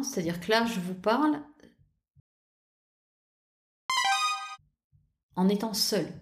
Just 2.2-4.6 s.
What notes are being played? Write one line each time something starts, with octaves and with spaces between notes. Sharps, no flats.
C6
B5
G5
D#6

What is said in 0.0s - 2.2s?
C'est-à-dire que là, je vous parle